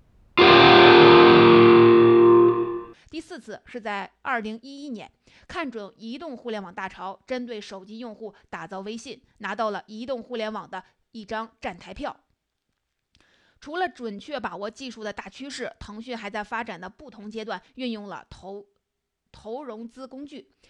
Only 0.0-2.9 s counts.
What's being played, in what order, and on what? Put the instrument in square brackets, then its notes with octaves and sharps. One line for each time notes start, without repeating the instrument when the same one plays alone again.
[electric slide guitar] F4 G4 A#4 F#5